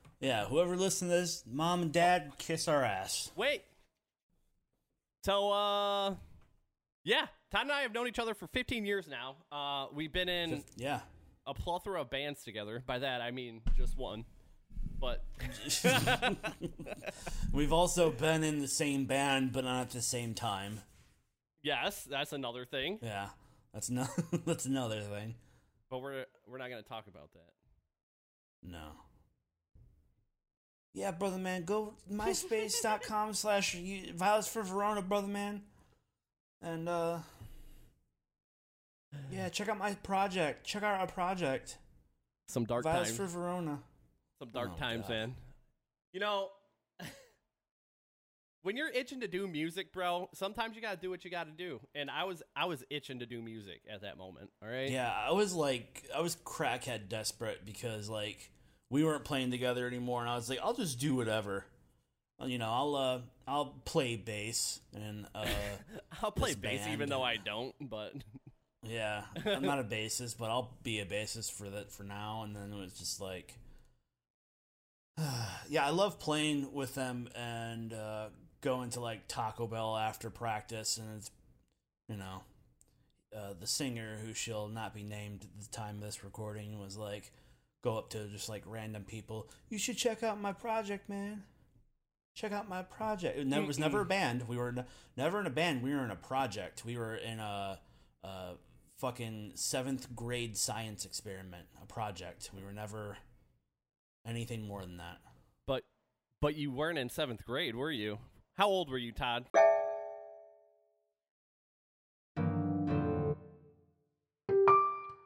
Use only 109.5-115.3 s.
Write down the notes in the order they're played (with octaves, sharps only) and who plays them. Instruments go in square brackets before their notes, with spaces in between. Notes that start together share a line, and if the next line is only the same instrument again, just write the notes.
[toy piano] G#4 D5 E5 G5 A5
[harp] G2 D#3 E3 F#3 A#3
F2 A2 D3 F#3 G3 C4
[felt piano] G4
D6